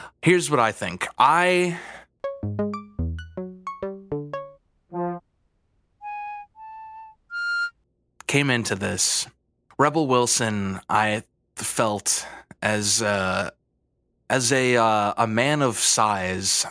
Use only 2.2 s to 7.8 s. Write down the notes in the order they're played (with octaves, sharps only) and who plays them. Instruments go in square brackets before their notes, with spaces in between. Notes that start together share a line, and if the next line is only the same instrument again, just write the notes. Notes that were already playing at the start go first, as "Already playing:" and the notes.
[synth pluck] C#5
G#2
G#3
D6
E2
F#6
F#3
C#6
G3
D3
C#5
[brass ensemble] F3
[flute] G#5
A5
F6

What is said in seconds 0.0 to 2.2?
Here's what I think. I